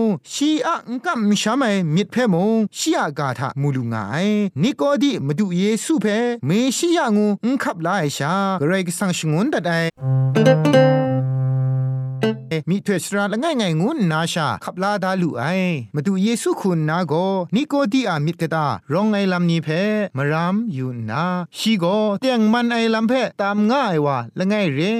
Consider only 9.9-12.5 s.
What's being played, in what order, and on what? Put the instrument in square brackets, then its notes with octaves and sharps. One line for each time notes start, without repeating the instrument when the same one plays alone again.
[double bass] C3
[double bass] D#3 [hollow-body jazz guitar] A3
[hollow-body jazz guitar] C4
D4
[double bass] D3 [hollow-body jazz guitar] C4
[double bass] C3
[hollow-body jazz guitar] A3